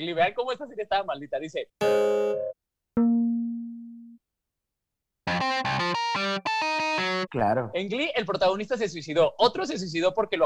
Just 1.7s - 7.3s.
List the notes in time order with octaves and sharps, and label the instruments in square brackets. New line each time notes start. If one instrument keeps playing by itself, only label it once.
[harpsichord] G#3 [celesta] C5 C#5 D#5
[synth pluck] A#3
[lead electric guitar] F2
C4
C2
F3
A#4
G3
A4
D#4
D#4
F#3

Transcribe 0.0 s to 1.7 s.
Glee. Vean cómo esta serie estaba maldita. Dice,